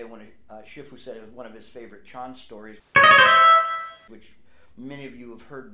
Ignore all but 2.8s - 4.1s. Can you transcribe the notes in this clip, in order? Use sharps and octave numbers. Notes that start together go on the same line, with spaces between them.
C#5
D#5
C#5
C5
E5